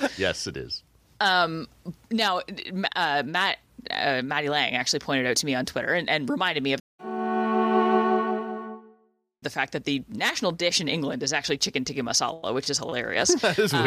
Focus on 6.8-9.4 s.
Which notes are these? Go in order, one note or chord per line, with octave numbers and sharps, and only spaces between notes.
A3 F#4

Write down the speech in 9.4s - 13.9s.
the fact that the national dish in England is actually chicken tikka masala, which is hilarious. That is weird.